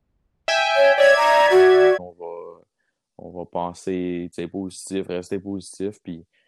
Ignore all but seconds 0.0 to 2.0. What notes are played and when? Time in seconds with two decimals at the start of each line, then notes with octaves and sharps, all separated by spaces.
0.48 E5 G5 G#5
0.76 C#5
0.98 C#5 D5 E5 G#6
1.17 A#5
1.51 F#4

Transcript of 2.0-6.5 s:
on va, on va penser positif, rester positif, puis